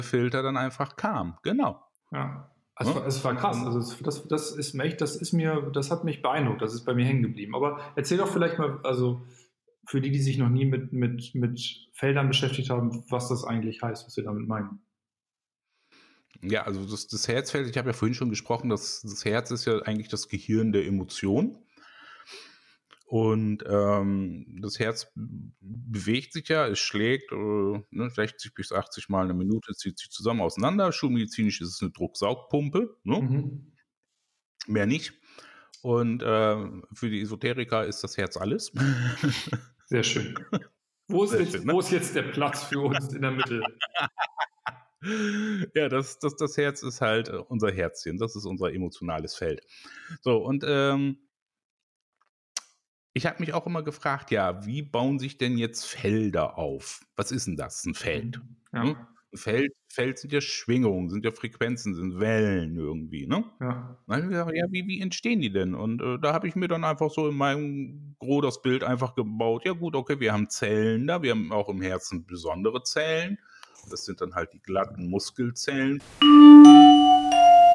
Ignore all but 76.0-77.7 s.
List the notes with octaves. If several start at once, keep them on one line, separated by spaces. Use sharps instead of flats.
D4
F#5
F5